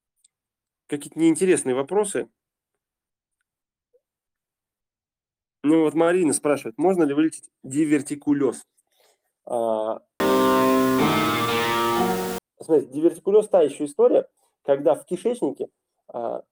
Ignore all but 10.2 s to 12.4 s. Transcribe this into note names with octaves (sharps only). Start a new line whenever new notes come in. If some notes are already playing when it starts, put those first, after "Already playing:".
Already playing: C3 G3 A#3 D#4 G4
A#2 D#3 A3 D#4 F#4
A#2
F#3 A#3 F#4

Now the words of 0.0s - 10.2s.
какие-то неинтересные вопросы. Ну вот Марина спрашивает, можно ли вылечить дивертикулез? А,